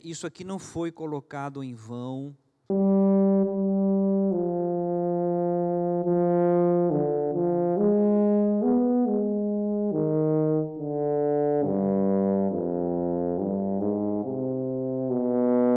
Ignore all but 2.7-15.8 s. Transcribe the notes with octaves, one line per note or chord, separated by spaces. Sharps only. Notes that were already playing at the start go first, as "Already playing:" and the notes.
Already playing: G3
G3
F3
F3
D3
F3
G#3
B3
G#3
D#3
D3
G2
F2
G2
G#2
C3
B2